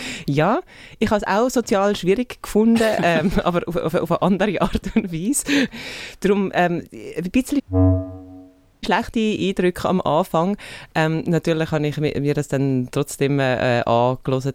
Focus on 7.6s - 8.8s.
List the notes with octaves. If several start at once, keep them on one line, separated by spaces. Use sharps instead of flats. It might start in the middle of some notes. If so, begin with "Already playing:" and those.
F#2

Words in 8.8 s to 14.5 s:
schlechte Eindrücke am Anfang. Ähm, natürlich habe ich mir das dann trotzdem äh, angelassen,